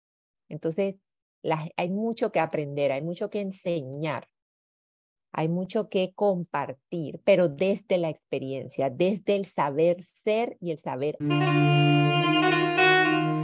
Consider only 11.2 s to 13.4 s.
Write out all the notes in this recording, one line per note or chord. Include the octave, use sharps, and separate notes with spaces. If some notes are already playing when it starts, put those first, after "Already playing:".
Already playing: D3
F4
F#4
F4
D#3
F#4
D#3 F4
F#4
F4